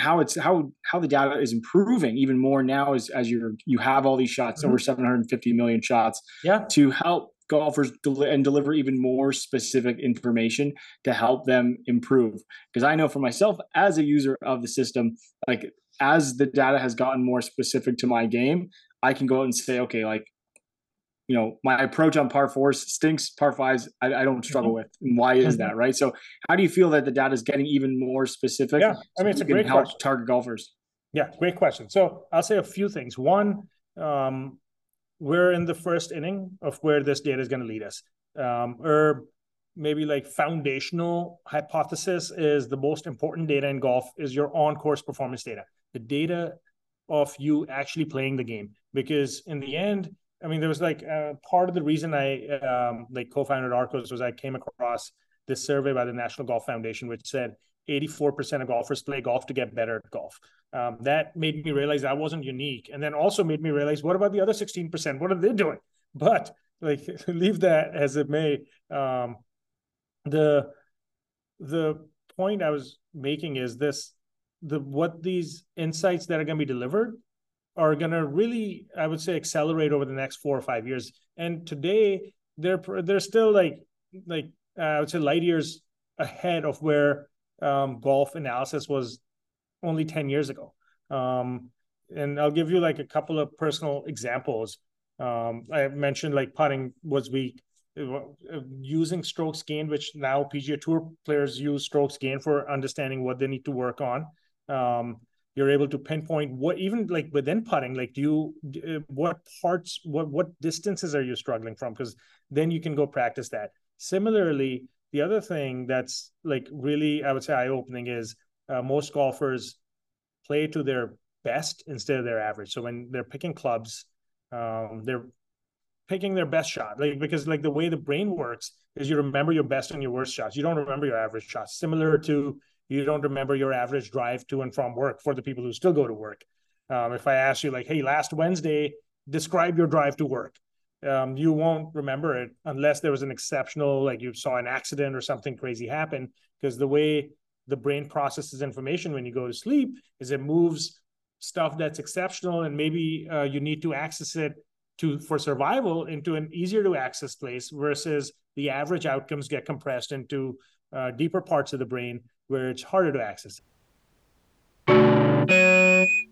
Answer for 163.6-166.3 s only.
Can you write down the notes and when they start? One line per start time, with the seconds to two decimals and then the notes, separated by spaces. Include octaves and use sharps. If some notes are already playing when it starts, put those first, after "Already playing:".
164.88 B2 D3 A3 F#4 D5
165.49 F#3 C#5 D#7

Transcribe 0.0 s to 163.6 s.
how it's how how the data is improving even more now as as you're you have all these shots mm-hmm. over 750 million shots yeah to help golfers del- and deliver even more specific information to help them improve because i know for myself as a user of the system like as the data has gotten more specific to my game i can go out and say okay like you know my approach on par fours stinks par fives i, I don't struggle mm-hmm. with. And why is mm-hmm. that right? So how do you feel that the data is getting even more specific yeah i mean it's a great help question. target golfers? Yeah great question. So i'll say a few things. One um, we're in the first inning of where this data is going to lead us. Um, or maybe like foundational hypothesis is the most important data in golf is your on course performance data the data of you actually playing the game because in the end I mean, there was like uh, part of the reason I um, like co-founded Arccos was I came across this survey by the National Golf Foundation, which said 84% of golfers play golf to get better at golf. Um, that made me realize I wasn't unique, and then also made me realize what about the other 16%? What are they doing? But like, leave that as it may. Um, the the point I was making is this: the what these insights that are going to be delivered are going to really, I would say, accelerate over the next four or five years. And today, they're they're still like like uh, I would say light years ahead of where um, golf analysis was only ten years ago. Um, and I'll give you like a couple of personal examples. Um, I mentioned like putting was weak. Uh, using strokes gained, which now PGA Tour players use strokes gained for understanding what they need to work on. Um, you're able to pinpoint what even like within putting like do you uh, what parts what what distances are you struggling from? Because then you can go practice that. Similarly the other thing that's like really i would say eye opening is uh, most golfers play to their best instead of their average. So when they're picking clubs um, they're picking their best shot. Like because like the way the brain works is you remember your best and your worst shots. You don't remember your average shots. Similar to you don't remember your average drive to and from work for the people who still go to work. Um, if I ask you, like, hey, last Wednesday, describe your drive to work, um, you won't remember it unless there was an exceptional, like you saw an accident or something crazy happen. Because the way the brain processes information when you go to sleep is it moves stuff that's exceptional and maybe uh, you need to access it to for survival into an easier to access place versus the average outcomes get compressed into uh, deeper parts of the brain where it's harder to access